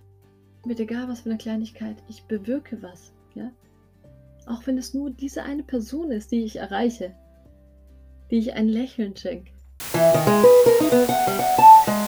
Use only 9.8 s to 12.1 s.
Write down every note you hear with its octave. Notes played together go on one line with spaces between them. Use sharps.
E3
D#3
G#3
B4
A#4
D#4
B3
F#5
G3
F#5
A5
G#3